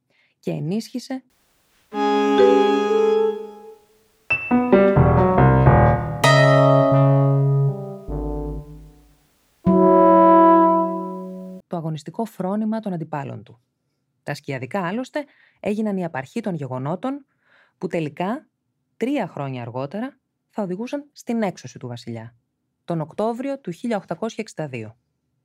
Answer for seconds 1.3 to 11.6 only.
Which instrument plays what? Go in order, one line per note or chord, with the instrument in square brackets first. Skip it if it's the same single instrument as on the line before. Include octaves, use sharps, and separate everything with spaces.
[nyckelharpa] G#3 G#5 [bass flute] C#4
[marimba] G4 B4
[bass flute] A4
[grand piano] E7
B3
G3
E1
F#3
C2
D#1
[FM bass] C#3 [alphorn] C#4 [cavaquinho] D#5 E5 A#5
[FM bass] C#3
[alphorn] G3
[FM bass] G#1 [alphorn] D3
[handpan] F#3 [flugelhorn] E4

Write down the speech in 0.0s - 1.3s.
και ενίσχυσε